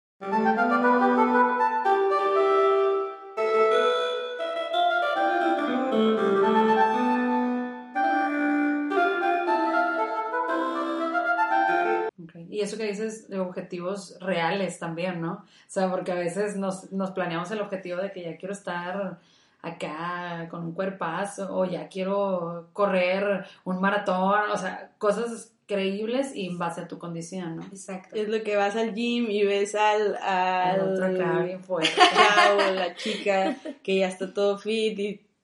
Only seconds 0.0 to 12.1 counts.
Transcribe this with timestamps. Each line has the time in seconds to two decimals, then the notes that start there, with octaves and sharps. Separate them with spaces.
0.21 G3
0.32 A3 A5
0.45 G5
0.57 B3 F5
0.71 D5
0.83 B4
1.01 G4
1.17 A4
1.34 B4
1.60 A5
1.85 G4 G5
2.11 D5
2.19 G4
2.36 E5
3.37 A4 E5
3.54 A4
3.71 B4
4.39 E5
4.56 E5
4.73 F5
4.90 E5 F5
5.02 D5
5.16 E4 G5
5.28 F4
5.40 E4
5.58 D4
5.68 B3
5.75 C4
5.92 A3
6.17 G3
6.36 G3
6.42 A3 A5
6.55 A5
6.68 A5
6.76 G5
6.80 A5
6.93 B3
7.95 D4 G5
8.03 E4
8.11 D4
8.91 G4
8.96 F4 F5
9.22 F4 G5
9.47 E4 A5
9.66 E5
9.73 F5
9.98 A4
10.15 A4
10.32 B4
10.49 E4 C5
10.74 D5
11.00 E5
11.13 F5
11.25 F5
11.38 A5
11.51 E4 G5
11.68 F4
11.85 A4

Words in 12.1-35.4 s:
Y eso que dices de objetivos reales también, ¿no? O sea, porque a veces nos, nos planeamos el objetivo de que ya quiero estar acá con un cuerpazo o ya quiero correr un maratón, o sea, cosas creíbles y en base a tu condición, ¿no? Exacto. Es lo que vas al gym y ves al, al otro acá bien fuerte. la chica que ya está todo fit y